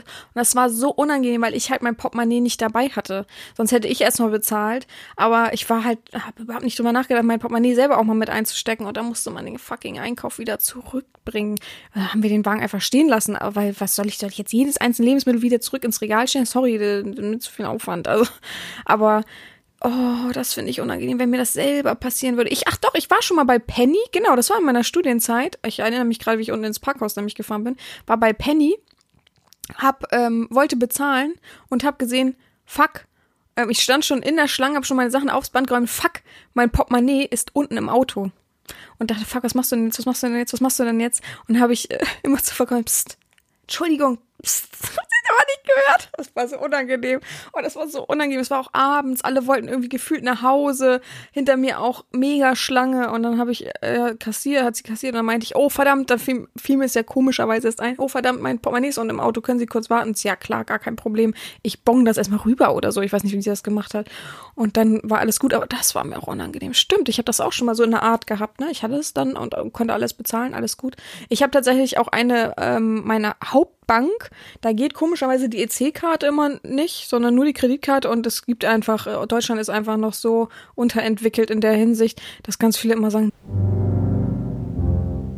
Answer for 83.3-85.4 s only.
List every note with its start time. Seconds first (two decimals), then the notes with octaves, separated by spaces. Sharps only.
83.46 A1 G2 B2 F3
84.73 C2 F2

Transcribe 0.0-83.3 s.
Und das war so unangenehm, weil ich halt mein Portemonnaie nicht dabei hatte. Sonst hätte ich erstmal bezahlt. Aber ich war halt, habe überhaupt nicht drüber nachgedacht, mein Portemonnaie selber auch mal mit einzustecken. Und dann musste man den fucking Einkauf wieder zurückbringen. Da haben wir den Wagen einfach stehen lassen. Aber weil, was soll ich da jetzt jedes einzelne Lebensmittel wieder zurück ins Regal stellen? Sorry, mit zu viel Aufwand. Also, aber Oh, das finde ich unangenehm, wenn mir das selber passieren würde. Ich, ach doch, ich war schon mal bei Penny. Genau, das war in meiner Studienzeit. Ich erinnere mich gerade, wie ich unten ins Parkhaus nämlich gefahren bin. War bei Penny, hab, ähm, wollte bezahlen und hab gesehen, fuck, ähm, ich stand schon in der Schlange, hab schon meine Sachen aufs Band geräumt. Fuck, mein Portemonnaie ist unten im Auto. Und dachte, fuck, was machst du denn jetzt? Was machst du denn jetzt? Was machst du denn jetzt? Und habe ich äh, immer zu verkaufen, pst, Entschuldigung, pst, aber nicht gehört. Das war so unangenehm. Und das war so unangenehm. Es war auch abends. Alle wollten irgendwie gefühlt nach Hause. Hinter mir auch mega Schlange. Und dann habe ich äh, kassiert, hat sie kassiert. Und dann meinte ich, oh verdammt, da fiel, fiel mir es ja komischerweise erst ein. Oh verdammt, mein Portemonnaie ist unten im Auto. Können Sie kurz warten? Und ja klar, gar kein Problem. Ich bong das erstmal rüber oder so. Ich weiß nicht, wie sie das gemacht hat. Und dann war alles gut. Aber das war mir auch unangenehm. Stimmt, ich habe das auch schon mal so in der Art gehabt. Ne? Ich hatte es dann und konnte alles bezahlen. Alles gut. Ich habe tatsächlich auch eine ähm, meiner Haupt Bank, da geht komischerweise die EC-Karte immer nicht, sondern nur die Kreditkarte und es gibt einfach, äh, Deutschland ist einfach noch so unterentwickelt in der Hinsicht, dass ganz viele immer sagen,